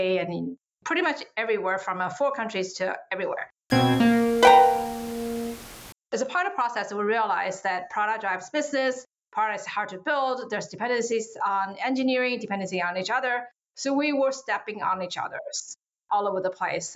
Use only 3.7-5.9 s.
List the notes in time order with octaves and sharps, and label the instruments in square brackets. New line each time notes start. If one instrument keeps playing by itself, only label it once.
[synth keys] B2 C4 G#6
A#3
[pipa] B4 G5 A#5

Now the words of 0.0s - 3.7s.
and pretty much everywhere from uh, four countries to everywhere.